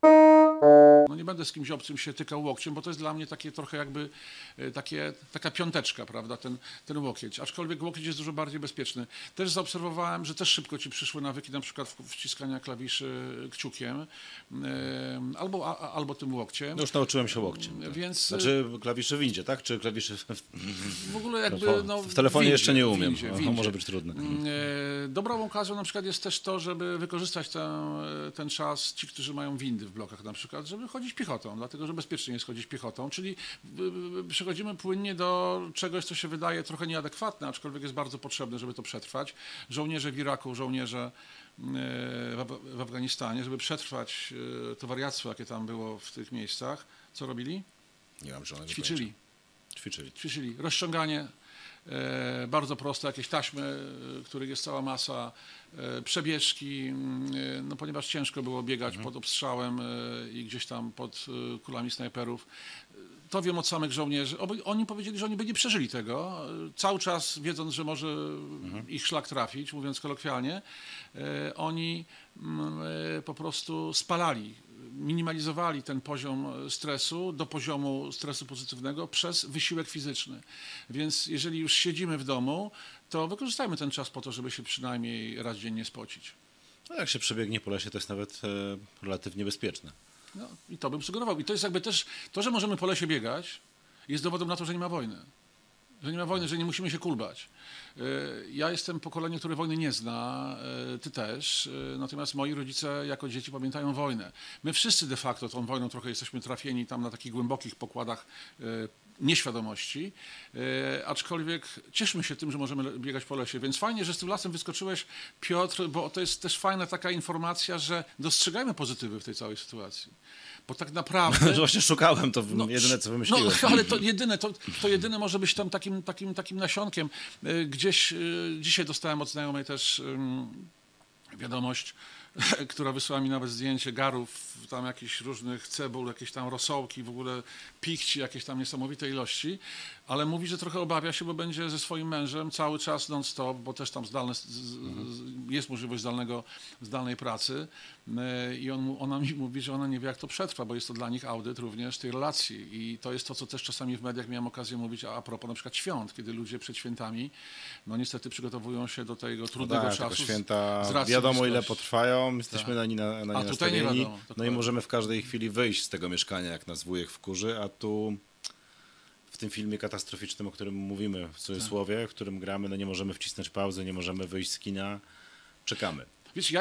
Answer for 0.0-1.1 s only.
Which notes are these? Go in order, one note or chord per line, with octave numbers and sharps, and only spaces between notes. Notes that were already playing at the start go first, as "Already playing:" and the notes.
D#4
D3